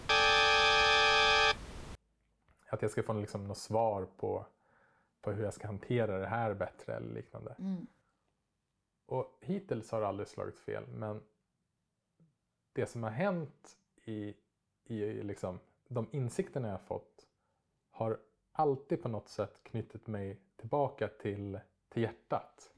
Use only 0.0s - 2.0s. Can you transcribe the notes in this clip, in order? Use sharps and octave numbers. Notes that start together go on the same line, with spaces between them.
A4 D5 G5 G#5 D#6